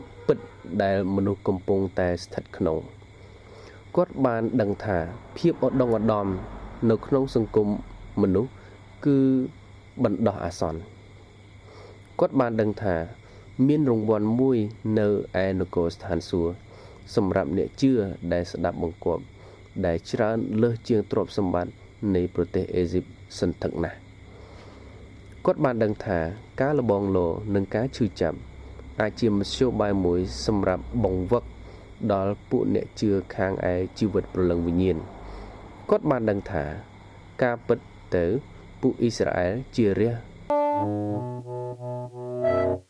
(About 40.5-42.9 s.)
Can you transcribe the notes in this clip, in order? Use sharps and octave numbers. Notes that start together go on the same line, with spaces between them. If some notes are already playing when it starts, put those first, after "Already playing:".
Already playing: D4
G#2
B2
B2
B2
B2
F#2 E5